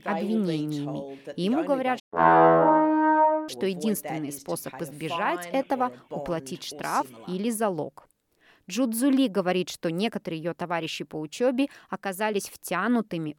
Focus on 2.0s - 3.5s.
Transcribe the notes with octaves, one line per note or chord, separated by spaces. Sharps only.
E2
D#4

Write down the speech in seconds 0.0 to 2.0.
обвинениями. И ему говорят,